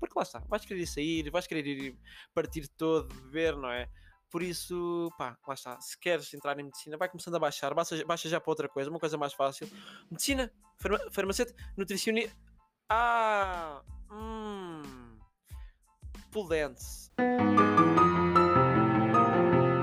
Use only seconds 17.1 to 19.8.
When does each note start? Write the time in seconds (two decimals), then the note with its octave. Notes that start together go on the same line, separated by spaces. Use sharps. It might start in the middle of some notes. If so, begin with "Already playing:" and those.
17.18 B3
17.38 G#2
17.57 G#3 D6
17.77 E3 D6
17.96 F2 D#6
18.16 F2
18.35 F3 E6
18.55 C3
18.75 A2
18.95 A2
19.13 A#3 D#6
19.33 F3
19.52 C3